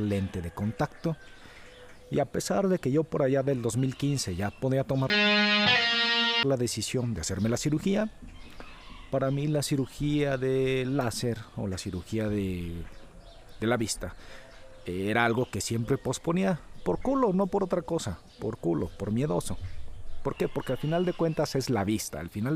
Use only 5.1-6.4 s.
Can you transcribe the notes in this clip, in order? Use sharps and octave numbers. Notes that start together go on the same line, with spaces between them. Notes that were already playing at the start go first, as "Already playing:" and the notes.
Already playing: G#3
B3
A#3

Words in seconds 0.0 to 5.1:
lente de contacto. Y a pesar de que yo por allá del 2015 ya podía tomar